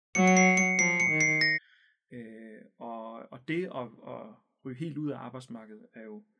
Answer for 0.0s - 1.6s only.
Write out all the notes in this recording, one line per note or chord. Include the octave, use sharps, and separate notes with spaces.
F#3 C#7
C#7
C7
C#7
F3 C7
C#7
D#3
C7
A#6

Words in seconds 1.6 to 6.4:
Øh, og, og det at, at ryge helt ud af arbejdsmarkedet er jo